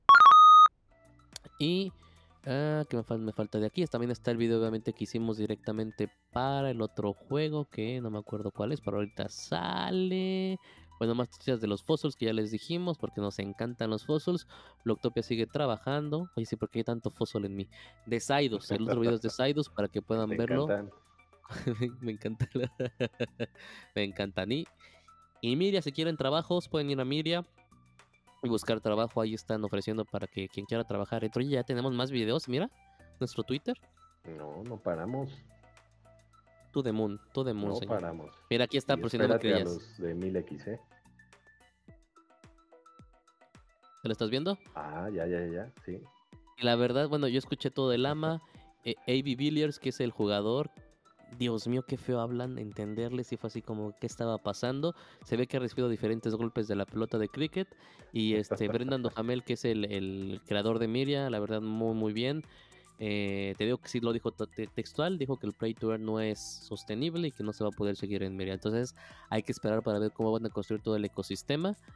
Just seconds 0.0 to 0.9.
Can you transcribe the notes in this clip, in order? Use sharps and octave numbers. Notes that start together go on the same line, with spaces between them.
C#6
F6
D#6
C#6
D#6